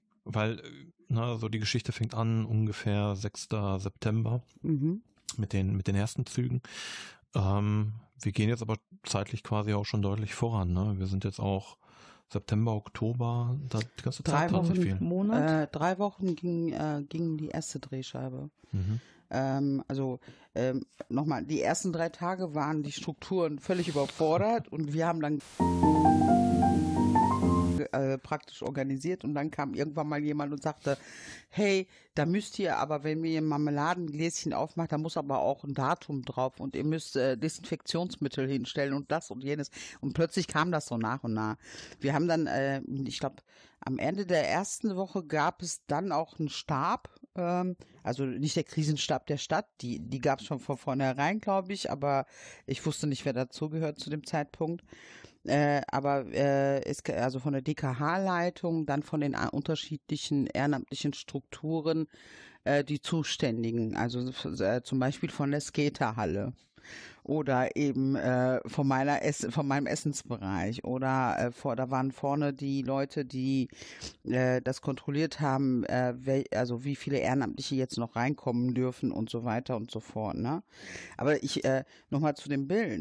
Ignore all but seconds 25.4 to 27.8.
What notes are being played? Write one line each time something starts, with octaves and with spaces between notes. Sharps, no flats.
F2 A#5
D#3 A5
A5
G1 G5
G5
G1 F5
F2
G5
D#3
G1 A#5
A5
G1 A#5
C6
F2